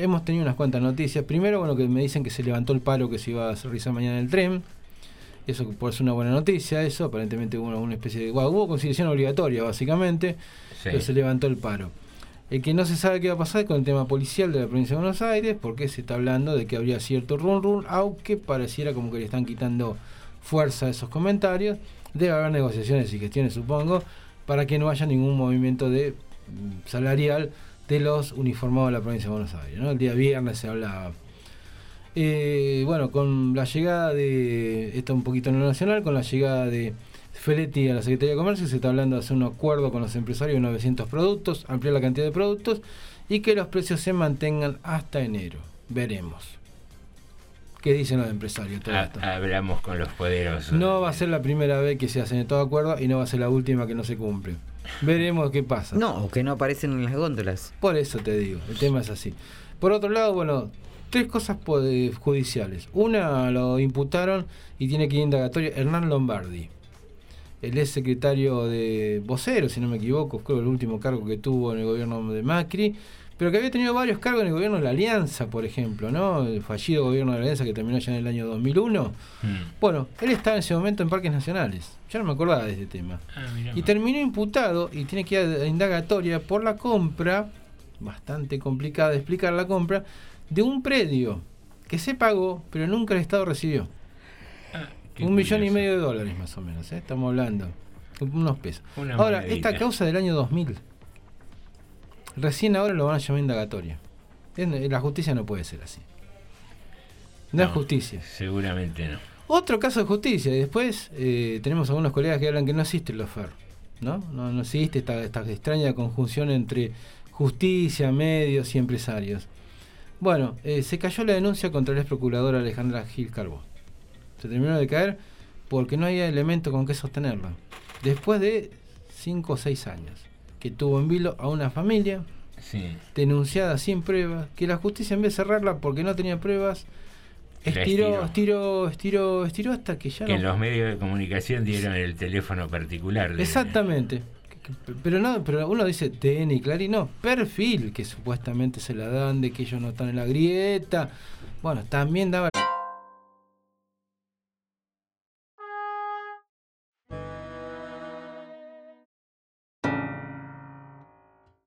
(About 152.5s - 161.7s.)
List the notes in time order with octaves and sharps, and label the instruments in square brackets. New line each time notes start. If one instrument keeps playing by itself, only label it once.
[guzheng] C5 F5 G5 A#5 B5
[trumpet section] G#4
[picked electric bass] G1 D3 [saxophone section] E3 [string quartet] B3 D#4 [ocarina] D#5
[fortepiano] A1 F2 D4 [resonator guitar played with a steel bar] C#3